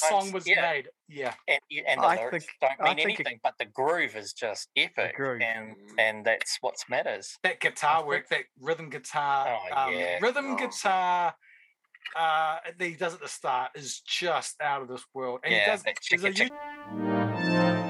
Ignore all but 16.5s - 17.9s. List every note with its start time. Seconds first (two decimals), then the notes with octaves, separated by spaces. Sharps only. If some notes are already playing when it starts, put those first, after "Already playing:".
Already playing: D4
16.84 A2 G3 A#3 D#4
17.31 A2 F3 C4 D#4 A5